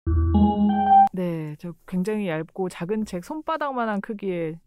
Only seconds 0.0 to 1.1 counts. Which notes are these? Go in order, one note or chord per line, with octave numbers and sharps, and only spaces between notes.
E2
G#3
G5
G5